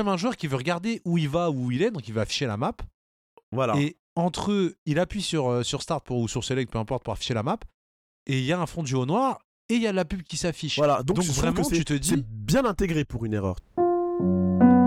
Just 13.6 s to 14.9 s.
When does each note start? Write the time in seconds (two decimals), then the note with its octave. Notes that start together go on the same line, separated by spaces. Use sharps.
13.78 F4
14.20 F#2
14.61 B3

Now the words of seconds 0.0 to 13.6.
quand même un joueur qui veut regarder où il va où il est donc il va afficher la map Voilà. Et entre eux, il appuie sur, euh, sur Start pour, ou sur Select, peu importe, pour afficher la map. Et il y a un fond du haut noir et il y a la pub qui s'affiche. Voilà. Donc, Donc je vraiment, que c'est- tu te dis- c'est bien intégré pour une erreur,